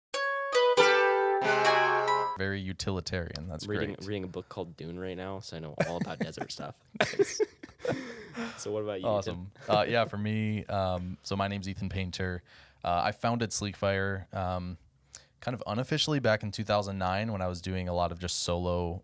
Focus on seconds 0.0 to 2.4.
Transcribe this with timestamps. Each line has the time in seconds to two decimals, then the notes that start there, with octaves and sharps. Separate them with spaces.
0.14 C#5
0.52 B4 D#5
0.77 G4 A4 B4 F6
1.42 C3 G#3
1.65 F#4 D5 G#5
2.08 B5